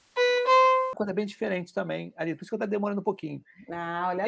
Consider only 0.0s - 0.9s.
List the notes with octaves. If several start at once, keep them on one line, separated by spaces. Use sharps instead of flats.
B4
C5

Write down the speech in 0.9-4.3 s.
coisa bem diferente também ali. Por isso que eu estou demorando um pouquinho. Ah, olha